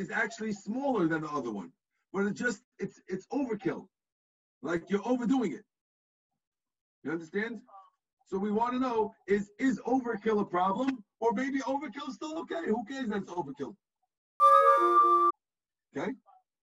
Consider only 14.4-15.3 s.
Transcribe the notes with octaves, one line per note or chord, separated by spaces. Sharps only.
C#5 D6
D#6
A#4 D6
F4
F4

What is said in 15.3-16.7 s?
Okay?